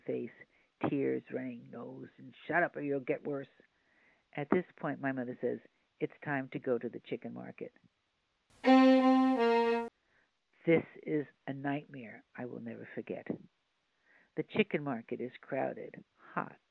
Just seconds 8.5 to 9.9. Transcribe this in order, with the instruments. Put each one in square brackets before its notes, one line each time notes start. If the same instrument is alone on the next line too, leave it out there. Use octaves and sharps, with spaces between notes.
[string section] C4
C4
A#3